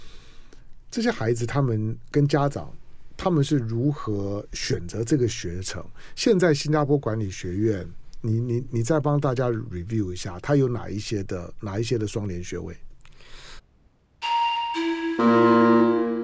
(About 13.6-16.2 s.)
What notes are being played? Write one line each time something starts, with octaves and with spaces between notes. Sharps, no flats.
A#5
E4
A#2